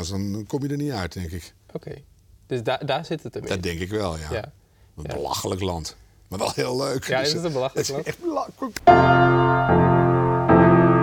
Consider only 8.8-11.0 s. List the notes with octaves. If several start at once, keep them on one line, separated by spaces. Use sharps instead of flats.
F2 C3 F3 F4
F2 C3 F3
F2 C3 F3 E4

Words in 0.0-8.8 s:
Want dan kom je er niet uit, denk ik. Oké. Dus daar daar zit het hem in. Dat denk ik wel, ja. Ja. Een Ja. belachelijk land. Maar wel heel leuk. Ja, is het een belachelijk land? echt belachelijk.